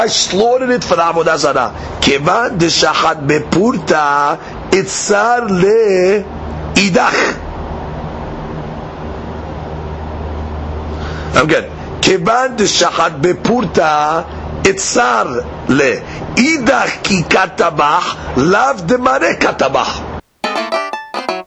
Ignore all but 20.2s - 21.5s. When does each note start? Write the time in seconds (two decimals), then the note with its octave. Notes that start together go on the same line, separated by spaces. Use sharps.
20.44 G#3 B3 C4 A4 D#5
20.55 A3 A#3 E4 F4 A4
20.72 D4 G4 E5
20.93 A5
21.14 B3 C4 D4 C5
21.29 F#3 E4 C#5